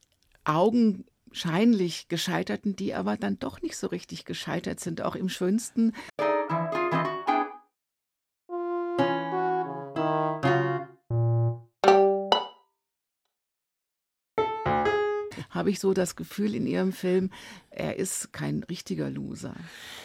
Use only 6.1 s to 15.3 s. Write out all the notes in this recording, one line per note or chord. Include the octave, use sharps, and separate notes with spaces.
D#4 G#4 A4 D5
E3 F3 E4
F4 G#4
E3 A3 C4 F4 D#5
F#4
B3 D4 E4 G#4 G5 G#5
F4
E3 C#4
F#4
C#3
D#3 E4
C#3 F#3 F4 F#4
A#2
G3 G4
B5
A4
D2
G#4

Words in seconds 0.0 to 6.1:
augenscheinlich Gescheiterten, die aber dann doch nicht so richtig gescheitert sind. Auch im Schönsten